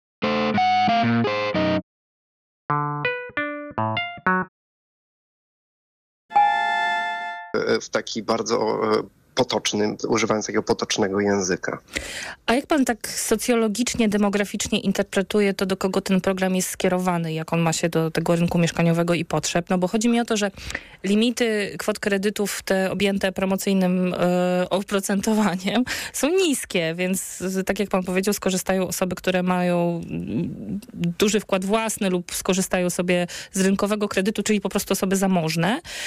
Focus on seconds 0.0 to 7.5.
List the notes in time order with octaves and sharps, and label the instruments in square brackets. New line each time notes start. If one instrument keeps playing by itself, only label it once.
[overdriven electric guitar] A3 C5
G#2 F#5
A3 F5
A#2
G#4 C5
F#2 D#4
[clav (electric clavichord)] D3
B4
D4
A2
F5
F#3
[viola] F5 A5 [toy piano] G#5